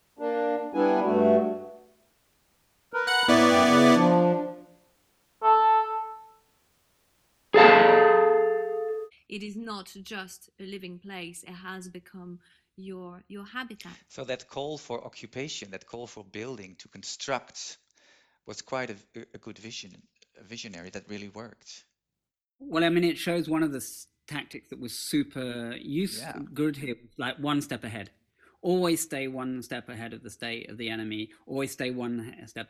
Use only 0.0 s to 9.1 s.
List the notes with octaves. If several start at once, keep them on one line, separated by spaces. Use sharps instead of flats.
A#3 D4
G3 B3 D4 E4 G#5
G2 A3 F#4
A#4 B4
F#5 F#6
A2 B3 E4 C#5 D5
F#2 G5
C#3 F#5
F3 D4
A4
G#4 A4 F5 A5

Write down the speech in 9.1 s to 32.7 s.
it is not just a living place. It has become your your habitat. So that call for occupation that call for building to construct was quite a, a good vision a visionary that really worked well i mean it shows one of the tactics that was super useful yeah. good here like one step ahead always stay one step ahead of the state of the enemy, always stay one step